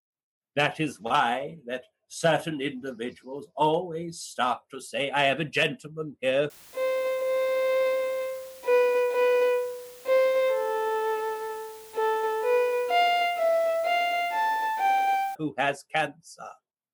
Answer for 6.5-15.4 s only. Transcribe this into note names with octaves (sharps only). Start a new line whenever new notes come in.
C5
C5
B4
B4
C5
A4
A4
B4
F5
E5
F5
A5
G5